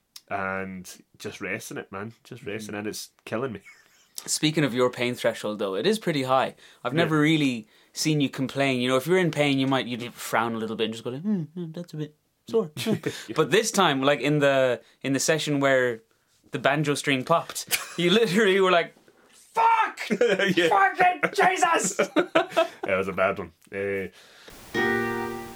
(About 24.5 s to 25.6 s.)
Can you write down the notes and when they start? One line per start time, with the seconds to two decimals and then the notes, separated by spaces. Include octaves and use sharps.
24.74 A#2 B3 G4 A#4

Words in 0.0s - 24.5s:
and just resting it, man, just resting, and it's killing me. Speaking of your pain threshold, though, it is pretty high. I've never really seen you complain. You know, if you're in pain, you might you frown a little bit and just go, like, hmm, hmm, "That's a bit sore." but this time, like in the in the session where the banjo string popped, you literally were like, "Fuck, yeah. fucking Jesus!" Yeah, it was a bad one. Uh,